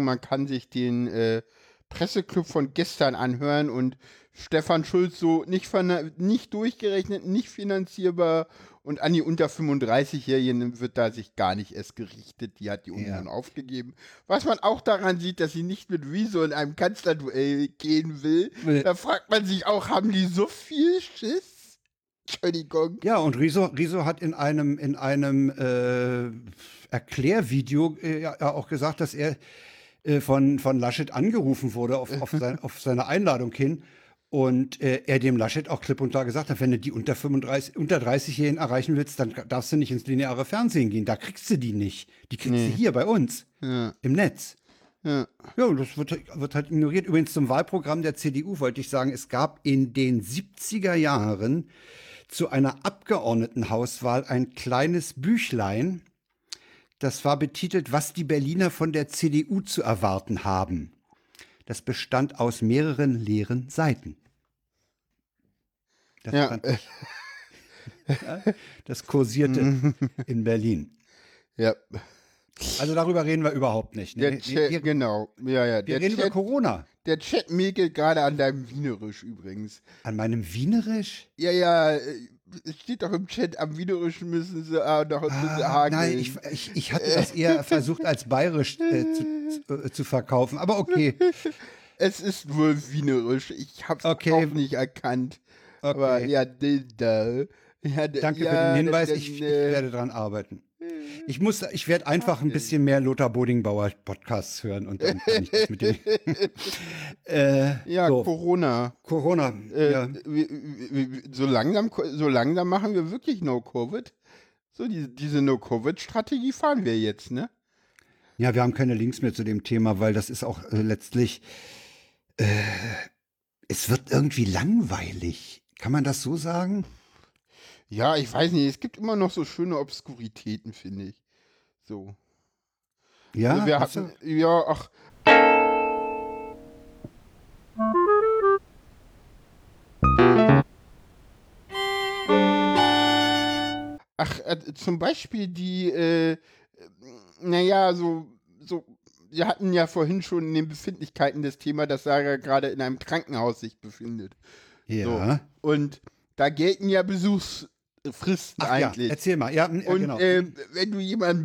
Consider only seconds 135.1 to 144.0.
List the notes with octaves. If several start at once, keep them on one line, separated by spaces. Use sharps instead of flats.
A#3 C#4 D#4 A4
A3
F4
G#4
A4
G4
C2 D#6
B2 F4 G4
A3 E5
D#2 C#3
G4 C6
G3 D4 G#4 C5
A2 F#4 F#5 G#5 A6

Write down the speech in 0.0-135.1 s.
man kann sich den äh, Presseclub von gestern anhören und Stefan Schulz so nicht, nicht durchgerechnet, nicht finanzierbar und an die unter 35-Jährigen wird da sich gar nicht erst gerichtet. Die hat die Union ja. aufgegeben. Was man auch daran sieht, dass sie nicht mit Rezo in einem Kanzlerduell gehen will. Nee. Da fragt man sich auch, haben die so viel Schiss? Entschuldigung. Ja, und Riso, Riso hat in einem, in einem äh, Erklärvideo äh, ja auch gesagt, dass er äh, von, von Laschet angerufen wurde auf, auf, sein, auf seine Einladung hin und äh, er dem Laschet auch klipp und klar gesagt hat, wenn du die unter 35, unter 30-Jährigen erreichen willst, dann darfst du nicht ins lineare Fernsehen gehen. Da kriegst du die nicht. Die kriegst nee. du hier bei uns. Ja. Im Netz. Ja. ja, und das wird, wird halt ignoriert. Übrigens zum Wahlprogramm der CDU wollte ich sagen, es gab in den 70er Jahren zu einer Abgeordnetenhauswahl ein kleines Büchlein. Das war betitelt, was die Berliner von der CDU zu erwarten haben. Das bestand aus mehreren leeren Seiten. Das, ja. das kursierte in Berlin. Ja. Also darüber reden wir überhaupt nicht. Ne? Der Chat, wir, genau. Ja, ja. Wir reden Chat, über Corona. Der Chat mäkelt gerade an deinem Wienerisch übrigens. An meinem Wienerisch? Ja, ja. Es steht doch im Chat, am Wienerischen müssen sie äh, noch ein bisschen ah, Nein, ich, ich, ich hatte das eher versucht als bayerisch äh, zu, zu, äh, zu verkaufen, aber okay. Es ist wohl wienerisch. Ich hab's okay. auch nicht erkannt. Okay. Aber ja, da. Ja, Danke ja, für den Hinweis. Ich, ich werde dran arbeiten. Ich muss, ich werde einfach ein bisschen mehr Lothar Bodingbauer Podcasts hören und dann kann ich das mit dir. äh, ja, so. Corona. Corona. Äh, ja. so langsam, so langsam machen wir wirklich No Covid. So die, diese No Covid Strategie fahren wir jetzt, ne? Ja, wir haben keine Links mehr zu dem Thema, weil das ist auch äh, letztlich äh, es wird irgendwie langweilig. Kann man das so sagen? Ja, ich weiß nicht. Es gibt immer noch so schöne Obskuritäten, finde ich. So. Ja, also wir hatten, ja, ach,